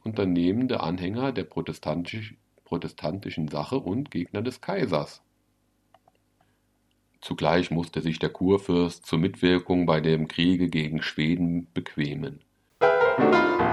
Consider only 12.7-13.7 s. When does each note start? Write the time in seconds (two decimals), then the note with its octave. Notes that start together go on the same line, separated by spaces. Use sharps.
12.81 G#4 B4 E5 G5 F6
13.01 A#4 C5
13.18 C3 D#3 A3 D4 F#4
13.31 D#4 F4 F5 B5
13.59 A#1 D#2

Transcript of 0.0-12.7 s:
unternehmende Anhänger der protestantischen Sache und Gegner des Kaisers Zugleich musste sich der Kurfürst zur Mitwirkung bei dem Kriege gegen Schweden bequemen.